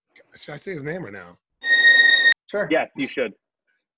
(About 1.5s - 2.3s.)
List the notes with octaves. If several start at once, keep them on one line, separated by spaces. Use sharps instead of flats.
A#6